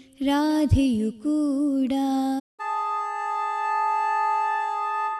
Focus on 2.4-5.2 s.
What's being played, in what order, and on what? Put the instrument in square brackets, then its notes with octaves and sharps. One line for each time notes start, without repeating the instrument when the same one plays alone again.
[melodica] G#4 A5